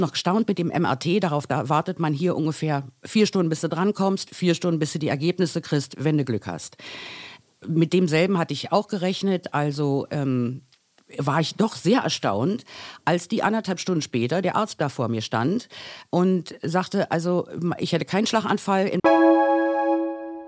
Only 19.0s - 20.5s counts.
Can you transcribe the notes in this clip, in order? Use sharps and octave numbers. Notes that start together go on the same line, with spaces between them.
E4 C#5 G#5